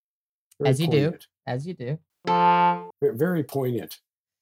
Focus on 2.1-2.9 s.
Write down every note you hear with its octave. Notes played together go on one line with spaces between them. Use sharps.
F3 A4